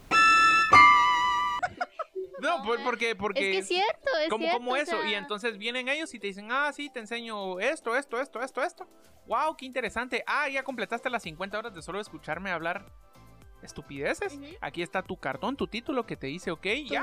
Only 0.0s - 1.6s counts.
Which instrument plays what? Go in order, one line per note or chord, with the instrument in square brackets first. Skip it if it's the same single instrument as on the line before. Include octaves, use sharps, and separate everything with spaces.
[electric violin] E6 A6
[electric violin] B5 [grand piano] D6 C7